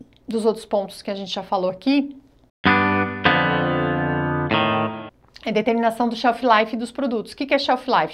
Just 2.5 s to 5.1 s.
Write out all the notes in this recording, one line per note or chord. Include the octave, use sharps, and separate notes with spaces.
G2 B3 C#4 D4
F2 D3 F3 B3
A2 D#3